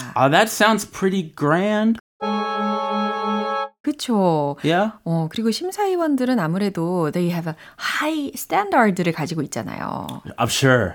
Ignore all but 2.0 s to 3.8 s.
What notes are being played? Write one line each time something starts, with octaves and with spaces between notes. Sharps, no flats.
G#3 A4 C#5 G#5